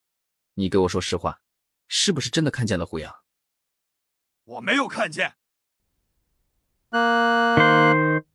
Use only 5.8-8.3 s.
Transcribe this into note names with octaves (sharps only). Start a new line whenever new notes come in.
A#3 F#6
D#3 C5